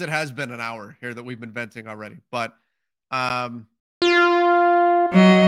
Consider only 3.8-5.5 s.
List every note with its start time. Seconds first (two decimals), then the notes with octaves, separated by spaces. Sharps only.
4.02 F4
5.13 F#3 D#5